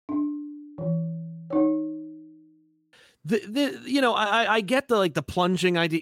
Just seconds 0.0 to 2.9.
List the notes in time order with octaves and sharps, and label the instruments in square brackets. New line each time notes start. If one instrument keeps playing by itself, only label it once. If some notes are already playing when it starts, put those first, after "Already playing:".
[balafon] D4
E3
D#4 C#5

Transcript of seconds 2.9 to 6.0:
the the you know I I- I get the like the plunging idea.